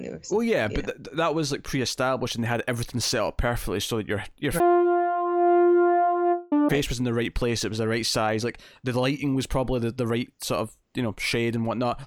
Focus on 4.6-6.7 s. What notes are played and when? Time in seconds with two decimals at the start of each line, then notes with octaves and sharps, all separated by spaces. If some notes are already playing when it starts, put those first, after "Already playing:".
Already playing: F4
6.52 D4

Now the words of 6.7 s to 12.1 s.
face was in the right place. It was the right size. Like the lighting was probably the, the right sort of you know shade and whatnot.